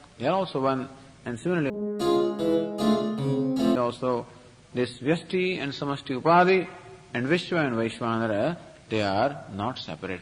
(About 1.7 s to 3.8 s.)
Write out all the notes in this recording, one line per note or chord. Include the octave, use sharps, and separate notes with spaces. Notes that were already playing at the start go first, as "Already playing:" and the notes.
Already playing: G#3
C#4 F4 G#4
E3
A3 D4 F4 G#4
C#3 C4
F3 A3 C#4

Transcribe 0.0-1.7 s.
they are also one. And similarly